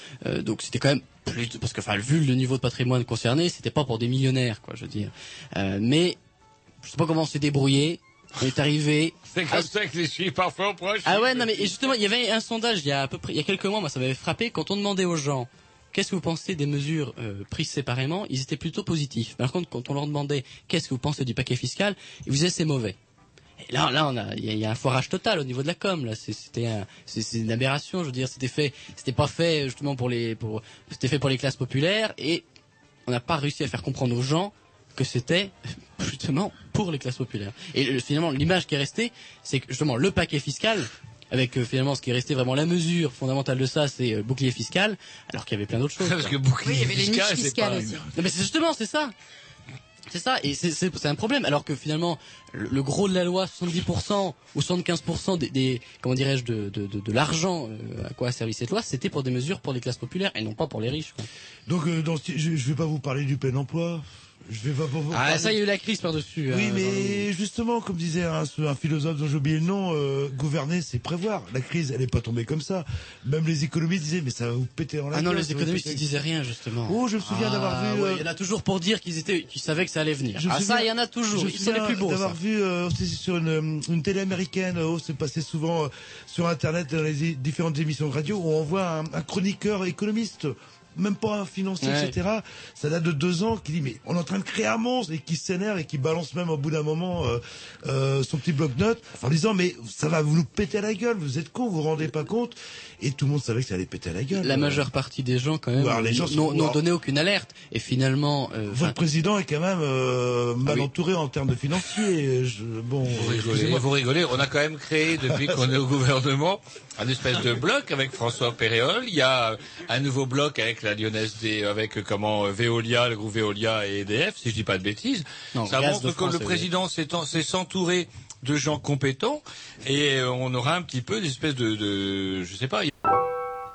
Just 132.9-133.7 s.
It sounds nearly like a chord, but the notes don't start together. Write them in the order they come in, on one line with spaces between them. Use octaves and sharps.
E6 G5 B4 C#6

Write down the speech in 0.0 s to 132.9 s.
euh, donc c'était quand même plus parce que enfin vu le niveau de patrimoine concerné c'était pas pour des millionnaires quoi je veux dire Euh, mais je sais pas comment on s'est débrouillé on est arrivé C'est comme ça que je suis parfois proche. ah ouais, non mais justement, il y avait un sondage il y a à peu près il y a quelques mois, moi ça m'avait frappé quand on demandait aux gens qu'est-ce que vous pensez des mesures euh, prises séparément, ils étaient plutôt positifs. Par contre, quand on leur demandait qu'est-ce que vous pensez du paquet fiscal, ils disaient c'est mauvais. Et là, là, on a, il y, a- il y a un forage total au niveau de la com. Là, C'est- c'était, un- c'est c'est une aberration. Je veux dire, c'était fait, c'était pas fait justement pour les, pour, c'était fait pour les classes populaires et on n'a pas réussi à faire comprendre aux gens que c'était justement pour les classes populaires. Et finalement, l'image qui est restée, c'est que justement le paquet fiscal, avec euh, finalement ce qui est resté vraiment la mesure fondamentale de ça, c'est euh, bouclier fiscal, alors qu'il y avait plein d'autres choses. Parce quoi. que bouclier Oui, il y avait les fiscal, niches fiscales pas aussi. Non, mais c'est justement, c'est ça. C'est ça, et c'est- un problème. Alors que finalement, le, gros de la loi, 70% ou 75% des, des comment dirais-je de, de, de, l'argent euh, à quoi a servi cette loi, c'était pour des mesures pour les classes populaires et non pas pour les riches. Donc, euh, dans je, je vais pas vous parler du plein emploi. Je vais pas vous Ah, ça, il y a eu la crise par-dessus. Oui, hein, mais justement, comme disait un, philosophe dont j'ai oublié le nom, euh, gouverner, c'est prévoir. La crise, elle est pas tombée comme ça. Même les économistes disaient, mais ça va vous péter dans la Ah non, gueule, les économistes ils disaient rien justement. Oh, je me souviens Ah, d'avoir vu, ouais, euh, Il y en a toujours pour dire qu'ils étaient, qu'ils savaient que ça allait venir. Je ah souviens- ça, il y en a toujours. Sont les plus beaux. D'avoir vu euh, aussi sur une, une télé américaine, euh, oh, c'est passé souvent euh, sur Internet dans les différentes émissions de radio où on voit un, un chroniqueur économiste. Même pas un financier, Ouais. etc. Ça date de deux ans qui dit mais on est en train de créer un monstre et qui s'énerve et qui balance même au bout d'un moment euh, euh, son petit bloc-notes en disant mais ça va vous nous péter la gueule, vous êtes cons, vous vous rendez pas compte et tout le monde savait que ça allait péter la gueule. La majeure partie des gens quand même Alors, les gens sont- n'ont donné aucune alerte et finalement. euh, Votre président est quand même euh, mal Ah oui. entouré en termes de financiers. Je, bon, Vous rigolez, excusez-moi. vous rigolez. On a quand même créé, depuis qu'on est au gouvernement, un espèce de bloc avec François Péréol. Il y a un nouveau bloc avec la Lyonnaise des, avec euh, comment, euh, Veolia, le groupe Veolia et EDF, si je dis pas de bêtises. Non, Ça montre que France, le EDF. président s'est en- s'est s'entourer de gens compétents et euh, on aura un petit peu des espèces de, de je sais pas il